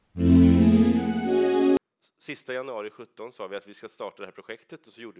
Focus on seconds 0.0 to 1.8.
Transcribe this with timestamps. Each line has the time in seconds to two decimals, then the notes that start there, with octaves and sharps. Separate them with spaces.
0.14 F2 A3 C4 E4
0.51 A3 A#3 G#4
0.92 F#5
1.22 C#4 F#4 G#4 D#5 G#5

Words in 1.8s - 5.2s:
sista januari 17 sa vi att vi ska starta det här projektet och så gjorde